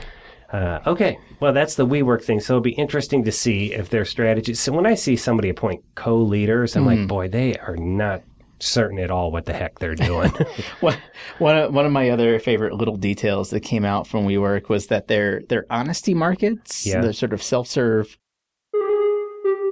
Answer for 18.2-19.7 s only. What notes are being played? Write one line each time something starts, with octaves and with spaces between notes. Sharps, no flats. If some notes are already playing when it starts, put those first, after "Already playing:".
G#4
G4
G#4
G4